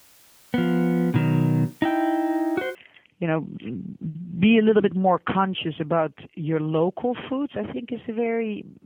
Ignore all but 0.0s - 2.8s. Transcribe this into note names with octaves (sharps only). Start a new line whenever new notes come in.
F3 B3
B2 D#3 F#3
D#4 E4 G5
F#4 C5